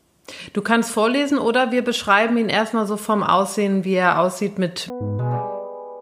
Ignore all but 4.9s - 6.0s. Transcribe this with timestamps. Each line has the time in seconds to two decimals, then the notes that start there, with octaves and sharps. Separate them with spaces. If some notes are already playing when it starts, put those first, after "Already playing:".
Already playing: B3
5.01 G#2
5.19 B2 G#3
5.31 G3